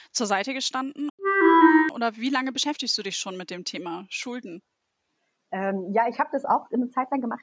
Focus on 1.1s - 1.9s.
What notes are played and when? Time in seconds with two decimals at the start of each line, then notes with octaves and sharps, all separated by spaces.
1.22 G4
1.42 E4
1.62 D#4